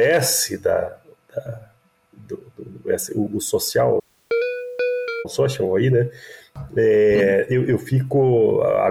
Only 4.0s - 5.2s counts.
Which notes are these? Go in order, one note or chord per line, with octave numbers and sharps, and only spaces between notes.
A#4
B4
B4
A#4